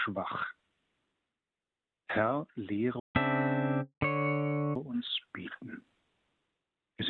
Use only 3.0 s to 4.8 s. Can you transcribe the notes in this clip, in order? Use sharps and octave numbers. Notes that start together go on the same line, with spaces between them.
C#3 C4 D4 E5
D3 C#5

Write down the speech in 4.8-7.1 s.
uns beten. Es